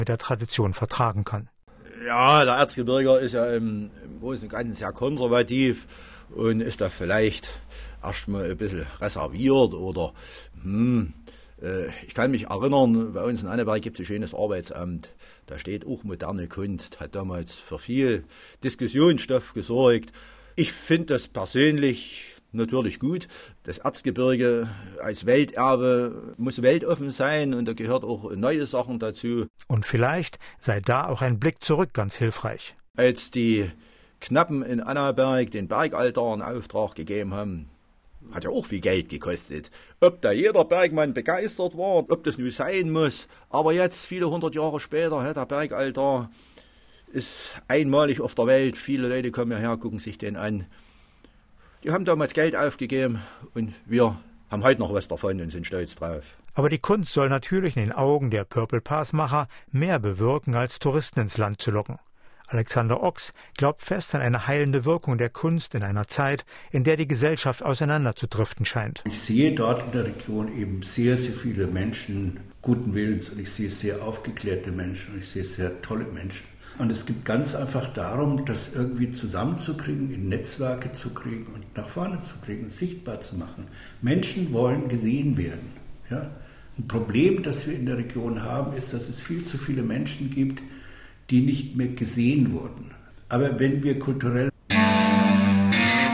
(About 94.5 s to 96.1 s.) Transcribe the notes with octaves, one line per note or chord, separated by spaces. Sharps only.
G2 A3
A2 A#3
B2
C3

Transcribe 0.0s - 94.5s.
mit der Tradition vertragen kann. Ja, der Erzgebirger ist ja im, im Großen und Ganzen sehr konservativ und ist da vielleicht erstmal ein bisschen reserviert oder hm, ich kann mich erinnern, bei uns in Anneberg gibt es ein schönes Arbeitsamt. Da steht auch moderne Kunst, hat damals für viel Diskussionsstoff gesorgt. Ich finde das persönlich natürlich gut. Das Erzgebirge als Welterbe muss weltoffen sein und da gehört auch neue Sachen dazu. Und vielleicht sei da auch ein Blick zurück ganz hilfreich. Als die Knappen in Annaberg den Bergaltar in Auftrag gegeben haben, hat ja auch viel Geld gekostet. Ob da jeder Bergmann begeistert war, ob das nun sein muss, aber jetzt, viele hundert Jahre später, der Bergaltar ist einmalig auf der Welt. Viele Leute kommen hierher, gucken sich den an. Die haben damals Geld aufgegeben und wir haben heute noch was davon und sind stolz drauf. Aber die Kunst soll natürlich in den Augen der Purple Pass Macher mehr bewirken, als Touristen ins Land zu locken. Alexander Ochs glaubt fest an eine heilende Wirkung der Kunst in einer Zeit, in der die Gesellschaft auseinanderzudriften scheint. Ich sehe dort in der Region eben sehr, sehr viele Menschen guten Willens und ich sehe sehr aufgeklärte Menschen und ich sehe sehr tolle Menschen. Und es geht ganz einfach darum, das irgendwie zusammenzukriegen, in Netzwerke zu kriegen und nach vorne zu kriegen, sichtbar zu machen. Menschen wollen gesehen werden. Ja? Ein Problem, das wir in der Region haben, ist, dass es viel zu viele Menschen gibt, die nicht mehr gesehen wurden. Aber wenn wir kulturell